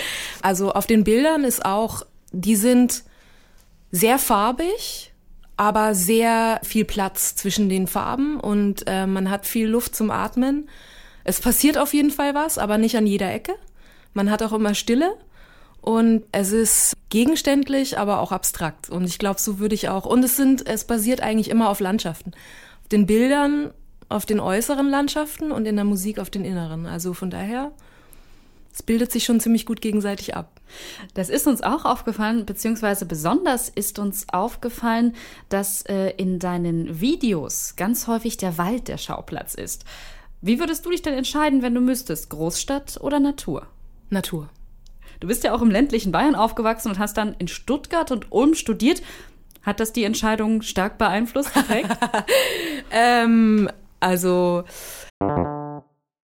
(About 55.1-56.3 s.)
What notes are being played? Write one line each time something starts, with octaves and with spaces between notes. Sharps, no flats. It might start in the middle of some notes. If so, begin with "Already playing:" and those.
G2
D3
F2
D3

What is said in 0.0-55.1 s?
also auf den Bildern ist auch, die sind sehr farbig, aber sehr viel Platz zwischen den Farben und äh, man hat viel Luft zum Atmen. Es passiert auf jeden Fall was, aber nicht an jeder Ecke. Man hat auch immer Stille und es ist gegenständlich, aber auch abstrakt. Und ich glaube, so würde ich auch. Und es sind, es basiert eigentlich immer auf Landschaften. Auf den Bildern, auf den äußeren Landschaften und in der Musik auf den inneren. Also von daher, es bildet sich schon ziemlich gut gegenseitig ab. Das ist uns auch aufgefallen, beziehungsweise besonders ist uns aufgefallen, dass äh, in deinen Videos ganz häufig der Wald der Schauplatz ist. Wie würdest du dich denn entscheiden, wenn du müsstest, Großstadt oder Natur? Natur. Du bist ja auch im ländlichen Bayern aufgewachsen und hast dann in Stuttgart und Ulm studiert. Hat das die Entscheidung stark beeinflusst, ähm, also